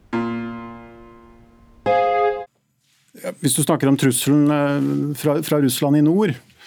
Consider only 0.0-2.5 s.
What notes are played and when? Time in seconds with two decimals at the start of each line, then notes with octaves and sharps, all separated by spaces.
0.13 A#2
1.86 G#4 C5 F5